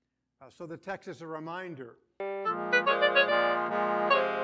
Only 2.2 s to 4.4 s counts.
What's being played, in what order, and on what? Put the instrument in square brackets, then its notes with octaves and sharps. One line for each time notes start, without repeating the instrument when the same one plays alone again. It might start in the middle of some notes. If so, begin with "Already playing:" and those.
Already playing: [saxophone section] G3
A#2 F3 G#3 A4
B4
A#2 F3 G#3 C#5
D5
C#5
A#2 F3 G#3 D5
A#2 F3 G#3
C3 F3 G#3 C#5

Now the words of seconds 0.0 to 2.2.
Uh, so the text is a reminder